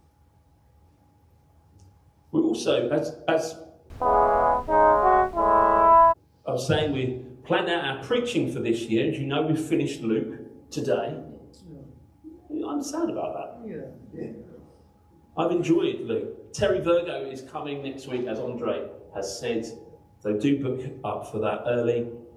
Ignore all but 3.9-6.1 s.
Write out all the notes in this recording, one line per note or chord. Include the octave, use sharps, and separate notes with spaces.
C#3 E3 G#3 B3
B3
C#3 G#3 D#4
F#4
A2 G#3 E4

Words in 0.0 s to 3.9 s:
We also, as, as